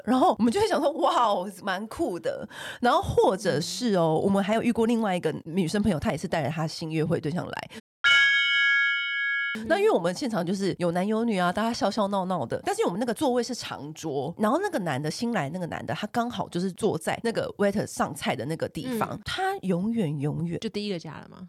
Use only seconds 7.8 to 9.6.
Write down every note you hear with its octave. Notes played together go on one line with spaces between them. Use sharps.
F6 G#6 C#7 F#7